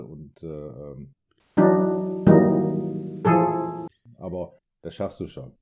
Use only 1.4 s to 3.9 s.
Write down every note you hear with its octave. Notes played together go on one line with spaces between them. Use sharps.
E3 F#3 D4 D#4
D#3 E3 F#3 G3 A#3 D#4
E3 F3 G#4 A4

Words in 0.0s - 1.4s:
Und äh, ähm,